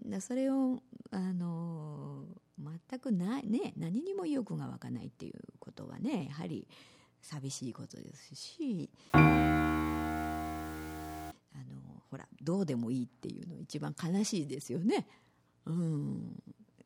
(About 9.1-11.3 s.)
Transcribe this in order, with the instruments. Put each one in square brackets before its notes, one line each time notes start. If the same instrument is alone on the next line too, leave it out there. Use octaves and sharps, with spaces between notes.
[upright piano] D#2 D7